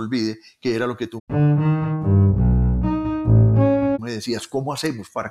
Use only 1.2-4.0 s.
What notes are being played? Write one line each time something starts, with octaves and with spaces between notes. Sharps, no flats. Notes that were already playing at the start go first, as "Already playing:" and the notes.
D3
D#3
G2
B1
D#4
A1
C#4